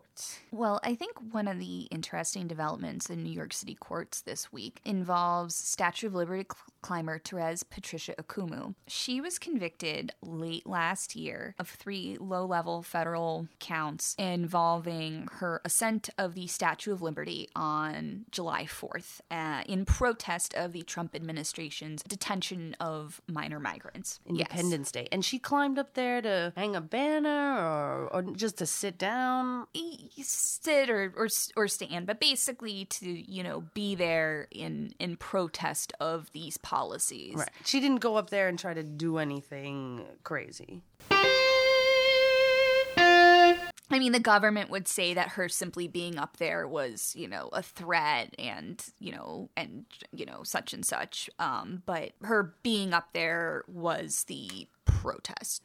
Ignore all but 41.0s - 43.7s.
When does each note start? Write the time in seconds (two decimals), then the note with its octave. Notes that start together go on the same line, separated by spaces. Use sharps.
41.11 G4
41.24 C5
42.98 F4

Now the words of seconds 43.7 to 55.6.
I mean, the government would say that her simply being up there was, you know, a threat and, you know, and, you know, such and such. Um, but her being up there was the protest.